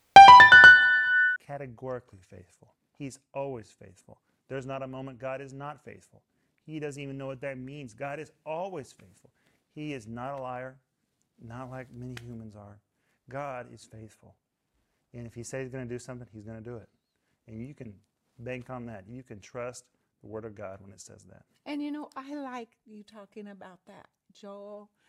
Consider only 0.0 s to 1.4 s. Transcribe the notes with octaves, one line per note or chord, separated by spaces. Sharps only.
G5
B5
A6
F#6
F#6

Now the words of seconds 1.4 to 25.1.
categorically faithful. He's always faithful. There's not a moment God is not faithful. He doesn't even know what that means. God is always faithful. He is not a liar, not like many humans are. God is faithful. And if he says he's going to do something, he's going to do it. And you can bank on that. You can trust the word of God when it says that. And you know, I like you talking about that, Joel,